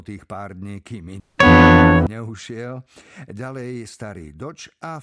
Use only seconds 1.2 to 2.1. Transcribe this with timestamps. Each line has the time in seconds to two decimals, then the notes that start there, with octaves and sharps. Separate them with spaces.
1.40 F2 E3 B3 D4 C#5